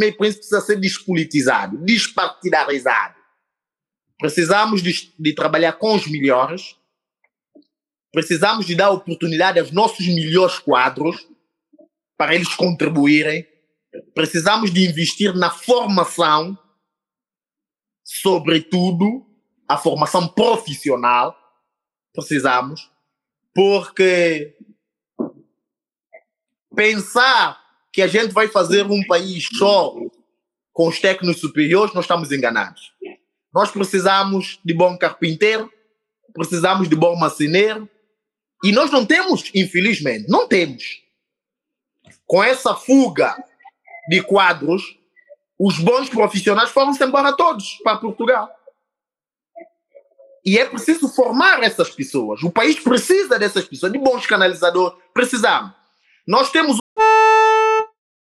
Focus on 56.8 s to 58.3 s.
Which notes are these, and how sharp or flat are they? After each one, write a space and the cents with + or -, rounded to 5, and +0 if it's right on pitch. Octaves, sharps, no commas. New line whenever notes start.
A4 +0 A5 +0